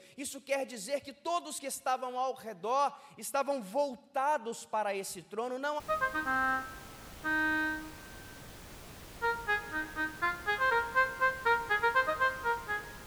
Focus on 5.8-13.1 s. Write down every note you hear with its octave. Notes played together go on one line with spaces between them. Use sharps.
D#5
C5
D#4
C4
D#4
A#4
G#4
D#4
D#4
F4
G#4
C5
A#4
C5
C5
A#4
G#4
A#4
C5
D#5
C5
A#4
G#4